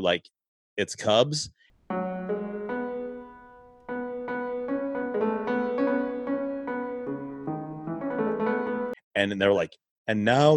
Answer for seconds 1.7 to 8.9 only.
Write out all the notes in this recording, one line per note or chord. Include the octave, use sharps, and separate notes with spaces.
F#3
G#3
B3
B3
B3
C#4
B3
G#3
A3
B3
C#4
B3
C#4
B3
C#3
D#3
E3
C#4
B3
A3
G#3
A3
B3
B3